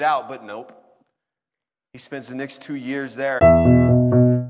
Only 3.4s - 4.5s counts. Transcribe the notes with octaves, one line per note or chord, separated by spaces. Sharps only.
E2 E5
B2
B2
B2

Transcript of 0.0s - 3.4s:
out, but nope. He spends the next two years there.